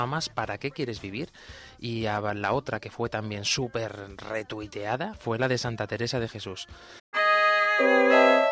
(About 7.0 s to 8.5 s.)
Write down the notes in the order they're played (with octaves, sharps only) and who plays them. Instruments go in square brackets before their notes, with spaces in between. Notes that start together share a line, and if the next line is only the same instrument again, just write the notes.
[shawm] G#4 [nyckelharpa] D#5
[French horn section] C4 G4 B4 [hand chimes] C#5
[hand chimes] C#5 D#5 A5 [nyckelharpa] E5